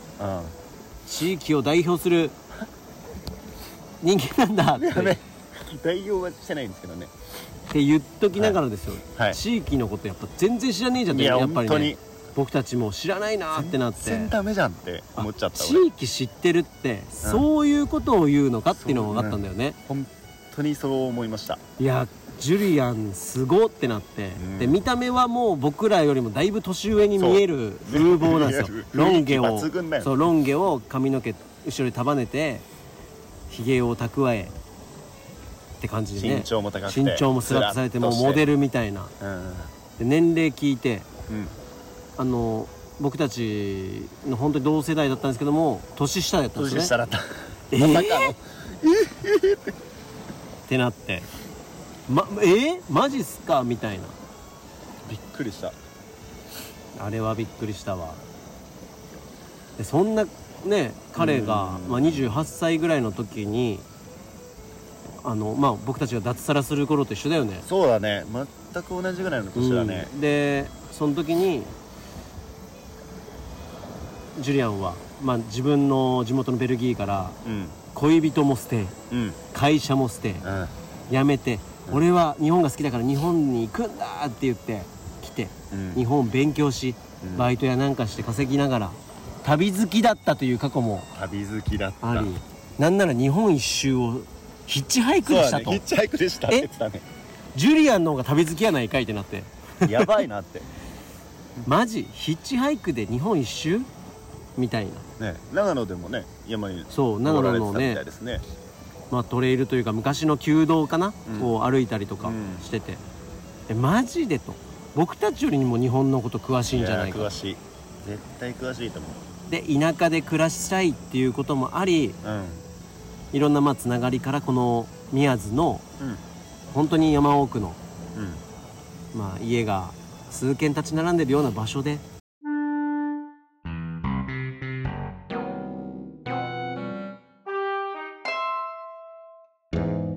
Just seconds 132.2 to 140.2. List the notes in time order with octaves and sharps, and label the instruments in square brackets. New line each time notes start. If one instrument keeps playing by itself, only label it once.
[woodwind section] D4
[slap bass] E2
C2
C3
C3
F#1
[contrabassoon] C2 [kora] D#3 A#3 B3 [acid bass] F#3
[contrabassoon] F2 [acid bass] B2 [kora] B3 C4 [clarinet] F#5
[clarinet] G3 [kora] C#4
[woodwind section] G4
D#4
[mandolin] E5 C6
[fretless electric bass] E2 G#2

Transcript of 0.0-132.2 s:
そう。うん。地域を代表する人間なんだって。やべ代表はしてないんですけどね。って言っときながらですよ、はい。地域のことやっぱ全然知らねえじゃんっていややっぱりね。僕たちも知らないなってなって。全然ダメじゃんって思っちゃった地域知ってるって、そういうことを言うのかっていうのが分かったんだよね、本当にそう思いました。いやジュリアンすごってなって、うん。で見た目はもう僕らよりもだいぶ年上に見える風貌なんですよ。ロン毛をそうロン毛を髪の毛後ろに束ねてひげを蓄えって感じでね。身長も高くて身長もスラッとされて。もうモデルみたいな。うん。で年齢聞いてうん。あの僕たちの本当に同世代だったんですけども年下だったんですよね。年下だった。えー？まさかの。ってなってまえ？ー、マジっすか？みたいな。びっくりした。あれはびっくりしたわ。でそんなね彼が、うん。まあ、28歳ぐらいの時に あのまあ僕たちが脱サラする頃と一緒だよね。そうだね。全く同じぐらいの年だね。うん。でその時にジュリアンは、まあ、自分の地元のベルギーからうん。恋人も捨てうん。うん会社も捨て辞めて、俺は日本が好きだから日本に行くんだって言って来てうん。日本勉強し、うん。バイトやなんかして稼ぎながら旅好きだったという過去も旅好きだった。あり。なんなら日本一周をヒッチハイクでしたと、だね。ヒッチハイクでしたって言ってたね。ジュリアンの方が旅好きやないかいってなって。やばいなって。マジ？ヒッチハイクで日本一周？みたいな。ね。長野でもね山にそう長野のね。登られてたみたいですねまあ、トレイルというか昔の旧道かな、うん。を歩いたりとかうん。してて、えマジでと。僕たちよりにも日本のこと詳しいんじゃないかや詳しい。絶対詳しいと思う。で田舎で暮らしたいっていうこともありうん。いろんなまあつながりからこの宮津のうん。本当に山奥の、うん。まあ、家が数軒立ち並んでるような場所でう